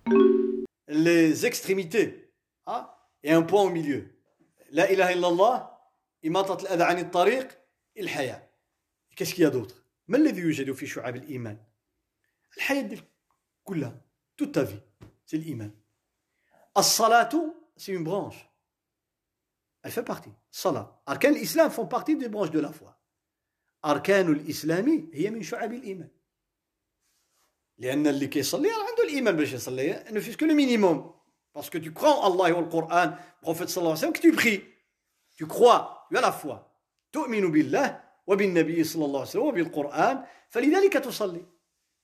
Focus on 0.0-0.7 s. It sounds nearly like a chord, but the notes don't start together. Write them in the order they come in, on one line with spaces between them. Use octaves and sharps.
A#3 G4 C#4 F#4